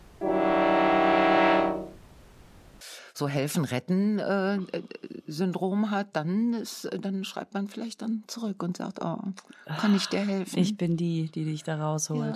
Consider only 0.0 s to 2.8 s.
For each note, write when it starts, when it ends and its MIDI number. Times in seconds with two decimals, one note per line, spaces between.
0.23 1.94 51
0.23 1.94 54
0.23 1.94 55
0.23 1.94 62
0.23 1.94 64
0.23 1.94 66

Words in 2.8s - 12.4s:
so helfen, retten äh, Syndrom hat, dann ist, dann schreibt man vielleicht dann zurück und sagt, oh, kann ich dir helfen? Ich bin die, die dich da rausholt.